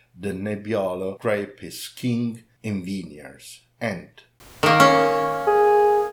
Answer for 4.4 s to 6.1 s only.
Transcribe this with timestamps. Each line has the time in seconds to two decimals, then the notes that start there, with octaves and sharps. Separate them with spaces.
4.63 D#3 A#3
4.80 C#4
5.47 G#4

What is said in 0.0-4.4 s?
the Nebbiolo grape is king in vineyards and